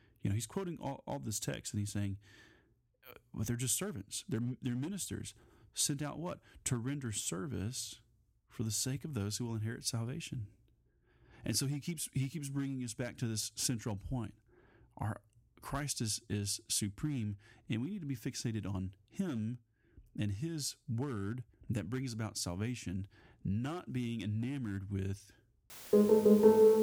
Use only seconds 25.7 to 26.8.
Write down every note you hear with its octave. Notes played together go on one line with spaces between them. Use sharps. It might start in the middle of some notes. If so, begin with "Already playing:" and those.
G#3
A3
G#3
A3